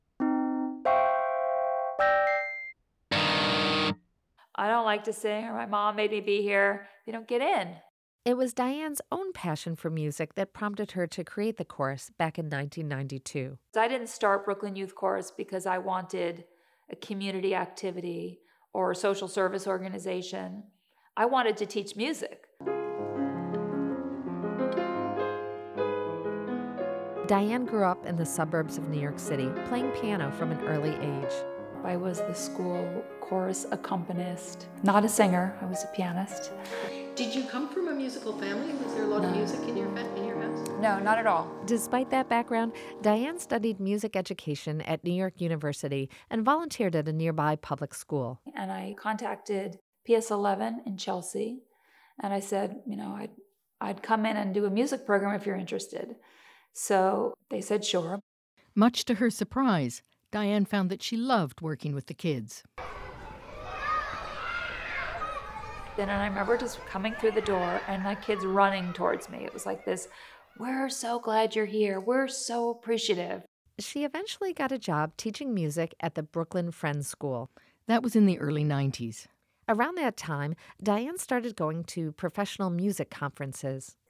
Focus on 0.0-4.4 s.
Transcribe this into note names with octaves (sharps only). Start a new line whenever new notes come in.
C4 D#4
C5 E5 F5 G5 C#6
D5 G5 E6 G6 A#6
C7
G2 D#3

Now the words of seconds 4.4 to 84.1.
I don't like to sing, or my mom made me be here, you don't get in. It was Dianne's own passion for music that prompted her to create the chorus back in 1992. I didn't start Brooklyn Youth Chorus because I wanted a community activity or a social service organization. I wanted to teach music. Dianne grew up in the suburbs of New York City, playing piano from an early age. I was the school chorus accompanist, not a singer, I was a pianist. Did you come from a musical family? Was there a lot no. of music in your, in your house? No, not at all. Despite that background, Dianne studied music education at New York University and volunteered at a nearby public school. And I contacted PS11 in Chelsea, and I said, you know, I'd, I'd come in and do a music program if you're interested. So they said, sure. Much to her surprise, Dianne found that she loved working with the kids. And I remember just coming through the door and my kids running towards me. It was like this, we're so glad you're here. We're so appreciative. She eventually got a job teaching music at the Brooklyn Friends School. That was in the early 90s. Around that time, Dianne started going to professional music conferences.